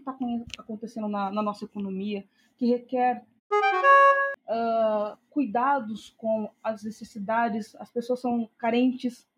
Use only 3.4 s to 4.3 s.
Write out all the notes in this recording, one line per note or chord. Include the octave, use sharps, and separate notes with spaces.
G#4
G5
F#4
C#5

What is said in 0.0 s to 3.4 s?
está acontecendo na, na, nossa economia, que requer